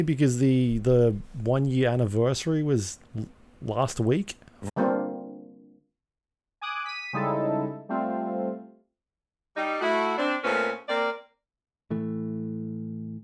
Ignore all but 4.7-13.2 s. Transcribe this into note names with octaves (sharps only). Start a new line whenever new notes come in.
D3 G3 A#3 C4 D4 F4
G#5 D6 D#6 F#6
B6 D#7
C#3 G3 G#3 D#4 E4 A4
G3 A3 C4 F4
G3 D#4
A3 E4 F#4
C4 D4
A#2 A3 C4 C#4 A#4 B4
A#3 C4 A#4 D5
A2 E3 A3